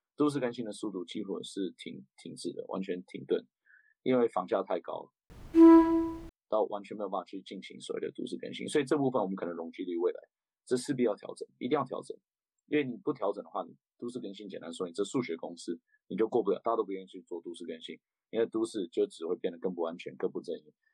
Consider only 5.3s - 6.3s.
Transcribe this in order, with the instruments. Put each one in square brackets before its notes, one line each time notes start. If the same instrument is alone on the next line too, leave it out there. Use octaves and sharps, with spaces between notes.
[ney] E4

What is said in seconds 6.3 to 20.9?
到完全没有办法去进行所谓的都市更新。所以这部分我们可能容积率未来这势必要调整，一定要调整，因为你不调整的话，你都市更新简单说，你这数学公式你就过不了，大家都不愿意去做都市更新。因为都市就只会变得更不安全、更不正义，